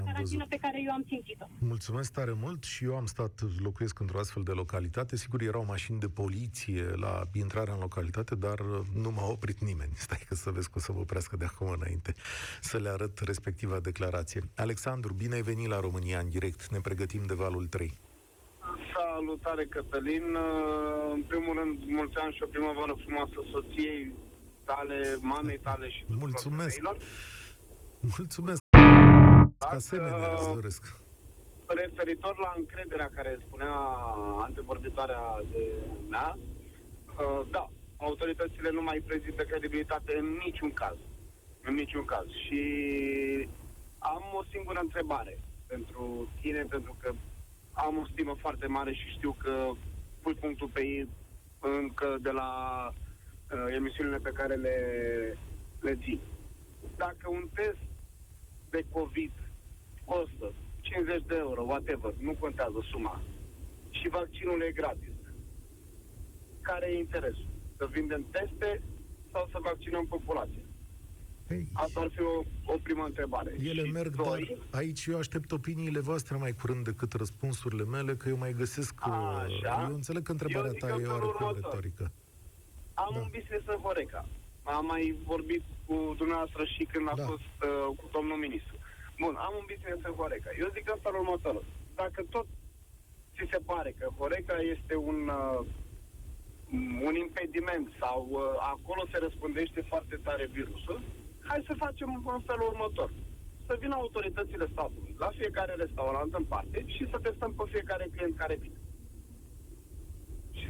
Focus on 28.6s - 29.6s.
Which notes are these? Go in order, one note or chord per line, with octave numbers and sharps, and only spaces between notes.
F1 G#2 C#3 D4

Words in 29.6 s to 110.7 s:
Dacă- asemenea, îți doresc. Referitor la încrederea care spunea antevorbitoarea de mea, uh, da, autoritățile nu mai prezintă credibilitate în niciun caz. În niciun caz. Și am o singură întrebare pentru tine, pentru că am o stimă foarte mare și știu că pui punctul pe ei încă de la uh, emisiunile pe care le, le ții. Dacă un test de COVID costă 50 de euro, whatever, nu contează suma, și vaccinul e gratis, care e interesul? Să vindem teste sau să vaccinăm populația? Ei, Asta ar fi o, o primă întrebare. ele și merg, doi, dar aici eu aștept opiniile voastre mai curând decât răspunsurile mele, că eu mai găsesc... uh, Așa. Eu înțeleg că întrebarea Eu zic ta în e felul oarecum următor. retorică. Am Da. un business în Horeca. Am mai vorbit cu dumneavoastră și când a Da. fost uh, cu domnul ministru. Bun, am un business în Horeca. Eu zic asta în următorul. Dacă tot ți se pare că Horeca este un, uh, un impediment sau uh, acolo se răspândește foarte tare virusul, hai să facem în felul următor. Să vină autoritățile statului la fiecare restaurant în parte și să testăm pe fiecare client care vine. Și